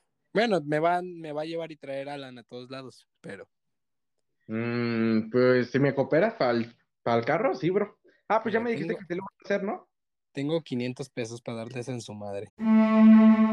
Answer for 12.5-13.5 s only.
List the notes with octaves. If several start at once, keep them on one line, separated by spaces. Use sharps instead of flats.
A3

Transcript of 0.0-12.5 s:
Bueno, me van, me va a llevar y traer a Alan a todos lados, pero Mm, pues si me cooperas para el carro, sí, bro. Ah, pues ya me dijiste tengo- que te lo vas a hacer, ¿no? tengo 500 pesos para darles en su madre.